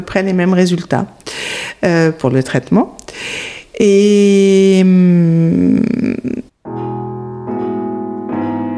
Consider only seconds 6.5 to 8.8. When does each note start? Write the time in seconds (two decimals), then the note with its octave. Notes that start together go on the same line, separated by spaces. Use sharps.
6.65 E2 B2 G#3
7.47 A2 G#3 B3 F#4
8.29 G#2 E3 B3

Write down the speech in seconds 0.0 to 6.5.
près les mêmes résultats euh, pour le traitement. Et hum,